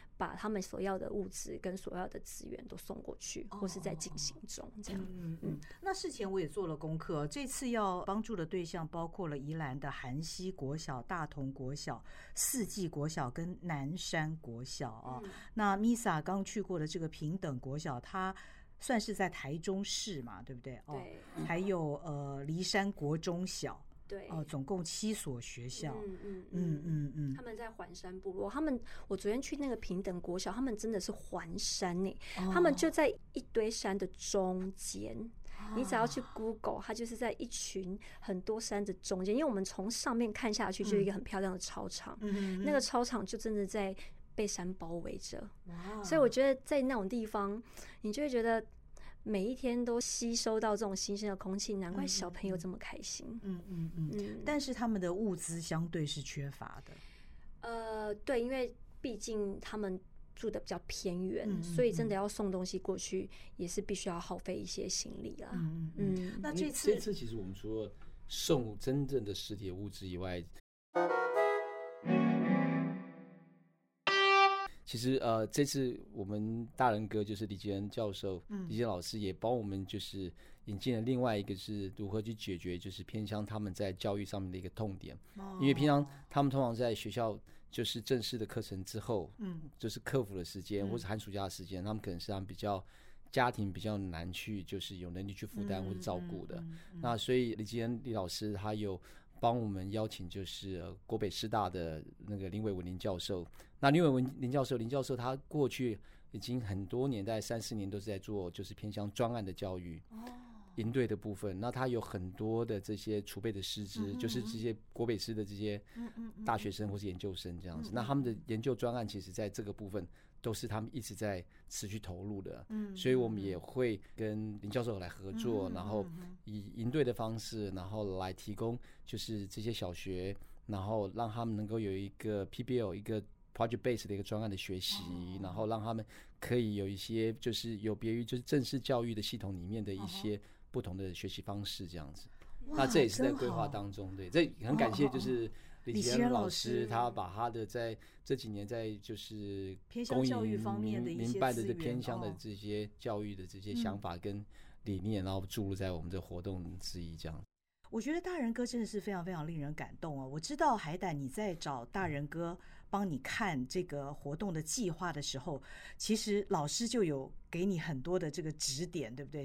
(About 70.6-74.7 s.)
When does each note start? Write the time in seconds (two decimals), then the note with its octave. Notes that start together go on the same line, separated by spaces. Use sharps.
70.95 F3 D#4 F#5
71.09 F#4 A#4 B4
71.35 G#4 E5
72.03 E3 G3 A#3 C#4 F#4
72.40 E3 F#3 G3 C4
74.08 G4